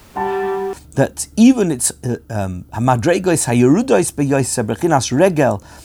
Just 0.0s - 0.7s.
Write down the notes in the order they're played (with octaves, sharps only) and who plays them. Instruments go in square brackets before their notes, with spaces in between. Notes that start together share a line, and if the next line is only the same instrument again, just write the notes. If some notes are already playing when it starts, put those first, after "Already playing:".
[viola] G3 [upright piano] F#5 A5